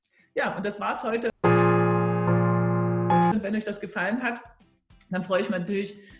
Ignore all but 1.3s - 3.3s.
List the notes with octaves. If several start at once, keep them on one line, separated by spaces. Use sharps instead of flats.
A#2 F3 G#4
A#2 F3
F3 G#5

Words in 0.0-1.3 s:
Ja, und das war's heute.